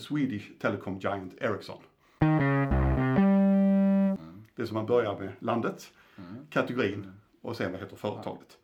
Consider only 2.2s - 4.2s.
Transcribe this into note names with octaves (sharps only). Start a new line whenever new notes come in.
D#3
C#3
C2
C3
G3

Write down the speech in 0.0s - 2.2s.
Swedish Telecom Giant Ericsson.